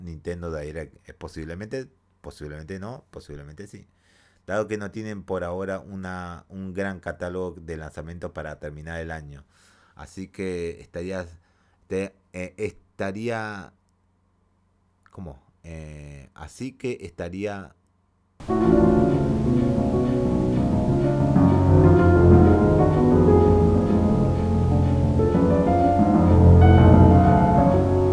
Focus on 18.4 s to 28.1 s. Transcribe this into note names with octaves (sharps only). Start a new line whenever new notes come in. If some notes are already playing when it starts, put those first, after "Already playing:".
A2 F#4
A1 F4
D4
A1 F4
C#3
D2
D2
B2 F4
C#4
C#2
B2 F#4
C#4
B1
B2
C#2
C#2
C#3 F4
D4
C#2
F#2
F#3
G#1
F2 F4
F3 F4
F1 F4
G#2 F4
G#3
G#1
D3 F#4
B3 F#4
F2 G#4
A2 G#4
A1
A1
F2
G#3
F1
F2
A3
F1
D3
C#4
D2
F3 A4
F#2 B4
F#2 D5
F3 F5
D4
G#2
F2
F1
F1
A2 F#5
B1
B1
C#3 F5
D2 F#5
D2 F5
F#2 C#5
F#3